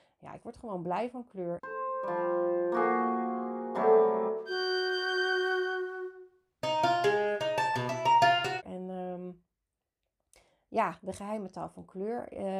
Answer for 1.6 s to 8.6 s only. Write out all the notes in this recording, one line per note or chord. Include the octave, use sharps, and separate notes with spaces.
C5
F3 G3
A#3 F#4 G#4
C3 F#3 G3 A3
F#4 G6
D#4
F4
G#3
D#4
A5
B2
E4
A#5
F4
F#4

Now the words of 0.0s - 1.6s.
Ja, ik word gewoon blij van kleur.